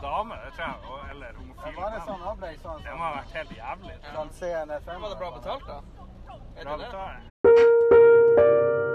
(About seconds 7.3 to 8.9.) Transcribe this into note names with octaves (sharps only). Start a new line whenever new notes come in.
A#4
A#4
D5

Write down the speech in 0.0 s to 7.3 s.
damer, det tror jeg, og, eller Ja, homofile var det sånn opplegg? Sånn, det må ha vært helt jævlig. sånn CNFM? Var det bra betalt, da? Bra betalt.